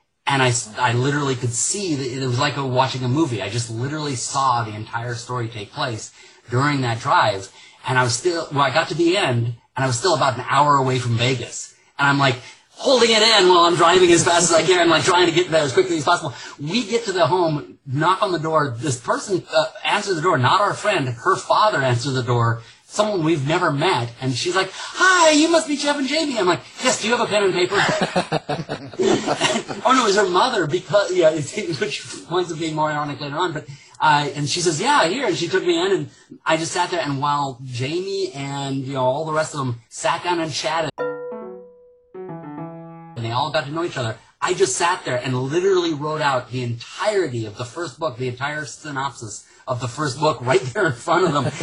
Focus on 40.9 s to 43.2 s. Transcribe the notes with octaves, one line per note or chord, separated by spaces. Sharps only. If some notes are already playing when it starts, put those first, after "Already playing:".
D3 B4 E5 B5
A3
F#3
F#3
E3
D3
E3